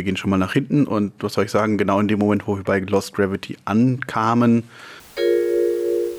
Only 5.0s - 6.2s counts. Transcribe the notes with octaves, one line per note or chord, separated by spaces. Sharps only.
F4 G#4 A#4 C#5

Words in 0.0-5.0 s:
wir gehen schon mal nach hinten und was soll ich sagen, genau in dem Moment, wo wir bei Lost Gravity ankamen,